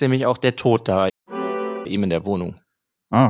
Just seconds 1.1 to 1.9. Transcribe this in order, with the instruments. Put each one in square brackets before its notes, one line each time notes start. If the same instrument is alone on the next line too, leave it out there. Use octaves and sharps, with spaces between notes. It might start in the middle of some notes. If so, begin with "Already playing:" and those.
[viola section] F#3 A3 C4 G4 B4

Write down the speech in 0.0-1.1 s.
nämlich auch der Tod da bei